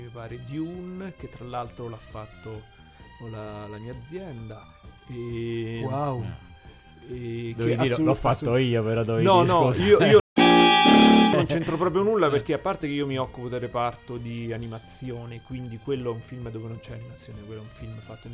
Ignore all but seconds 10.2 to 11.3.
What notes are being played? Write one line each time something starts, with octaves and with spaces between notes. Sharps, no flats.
A#1 G4 G#5
D1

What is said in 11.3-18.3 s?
non c'entro proprio nulla perché a parte che io mi occupo del reparto di animazione, quindi quello è un film dove non c'è animazione, quello è un film fatto in